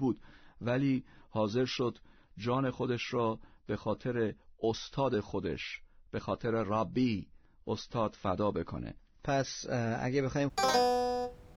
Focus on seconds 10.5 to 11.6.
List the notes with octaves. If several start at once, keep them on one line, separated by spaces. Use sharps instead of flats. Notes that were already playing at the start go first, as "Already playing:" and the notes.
G4
C4
D#4
B3